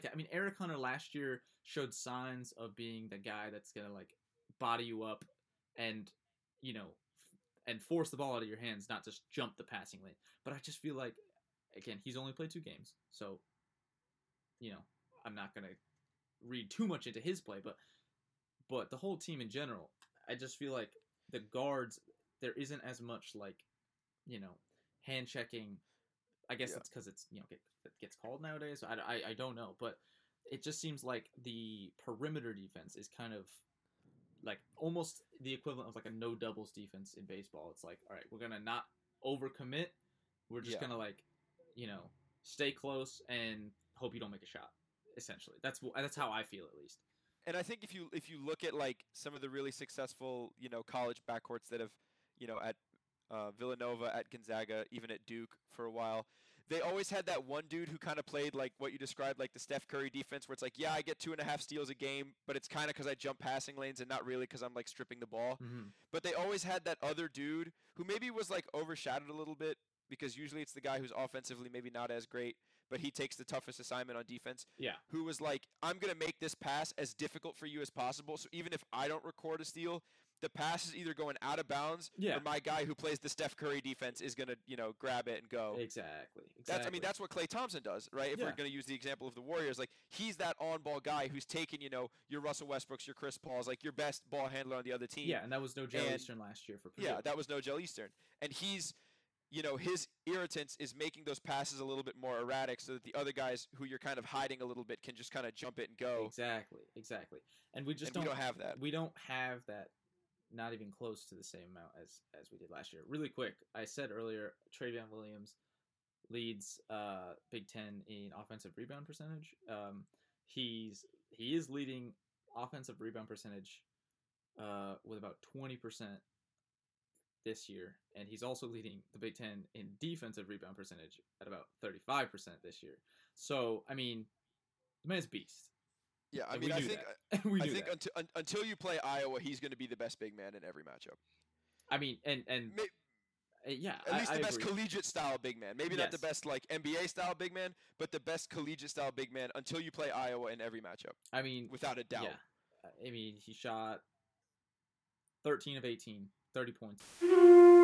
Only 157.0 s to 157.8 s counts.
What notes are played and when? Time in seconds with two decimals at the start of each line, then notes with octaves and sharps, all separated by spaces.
157.21 F4
157.29 F#4
157.35 F4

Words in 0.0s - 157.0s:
that. I mean, Eric Hunter last year showed signs of being the guy that's gonna like body you up and you know and force the ball out of your hands, not just jump the passing lane. But I just feel like again, he's only played two games, so you know I'm not gonna read too much into his play, but but the whole team in general, I just feel like the guards there isn't as much like you know hand checking. I guess Yeah. it's because it's you know get, it gets called nowadays. I, I I don't know, but it just seems like the perimeter defense is kind of like almost the equivalent of like a no doubles defense in baseball. It's like, all right, we're gonna not overcommit. We're just Yeah. gonna like, you know, stay close and hope you don't make a shot. Essentially, that's that's how I feel at least. and I think if you if you look at like some of the really successful you know college backcourts that have you know at uh, Villanova, at Gonzaga, even at Duke for a while, they always had that one dude who kind of played like what you described, like the Steph Curry defense, where it's like, yeah, I get two and a half steals a game, but it's kind of because I jump passing lanes and not really because I'm like stripping the ball. Mm-hmm. But they always had that other dude who maybe was like overshadowed a little bit because usually it's the guy who's offensively maybe not as great, but he takes the toughest assignment on defense Yeah, who was like, I'm going to make this pass as difficult for you as possible. So even if I don't record a steal, the pass is either going out of bounds Yeah. or my guy who plays the Steph Curry defense is going to, you know, grab it and go. exactly. exactly. That's I mean that's what Klay Thompson does, right? If Yeah. we're going to use the example of the Warriors, like he's that on-ball guy who's taking, you know, your Russell Westbrooks, your Chris Pauls, like your best ball handler on the other team. yeah, and that was Nojel Eastern last year for Purdue. Yeah, that was Nojel Eastern. And he's, you know, his irritants is making those passes a little bit more erratic so that the other guys who you're kind of hiding a little bit can just kind of jump it and go. exactly, exactly. And we just and we don't have that. we don't have that not even close to the same amount as as we did last year really quick i said earlier Trevion williams leads uh big ten in offensive rebound percentage um he's he is leading offensive rebound percentage uh with about 20% this year and he's also leading the big ten in defensive rebound percentage at about 35% this year so i mean the man's beast Yeah, I And mean, I think that. I think that. until un, until you play Iowa, he's going to be the best big man in every matchup. i mean and and uh, yeah at least I the best agree. collegiate style big man. Maybe not the best like NBA style big man, but the best collegiate style big man until you play Iowa in every matchup, I mean, without a doubt. yeah. I mean, he shot 13 of 18, 30 points,